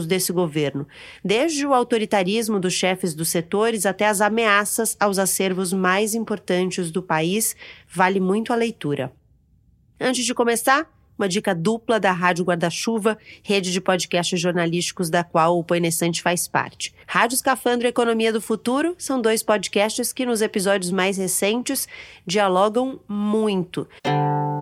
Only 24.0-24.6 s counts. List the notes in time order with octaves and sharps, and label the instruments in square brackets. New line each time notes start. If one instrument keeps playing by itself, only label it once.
[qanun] D3 G3 D4 C5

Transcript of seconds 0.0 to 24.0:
desse governo, desde o autoritarismo dos chefes dos setores até as ameaças aos acervos mais importantes do país. Vale muito a leitura. Antes de começar, uma dica dupla da Rádio Guarda-Chuva, rede de podcasts jornalísticos da qual o Poenestante faz parte. Rádio Escafandro e Economia do Futuro são dois podcasts que nos episódios mais recentes dialogam muito.